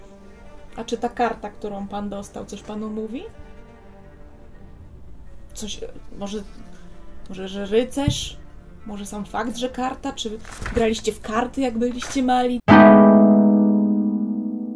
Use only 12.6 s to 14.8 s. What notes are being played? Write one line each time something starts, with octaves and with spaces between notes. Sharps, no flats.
G#3 A3 B3 D#4 G4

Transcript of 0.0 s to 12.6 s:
A czy ta karta, którą pan dostał, coś panu mówi? Coś, może Może, że rycerz? Może sam fakt, że karta? Czy graliście w karty, jak byliście mali?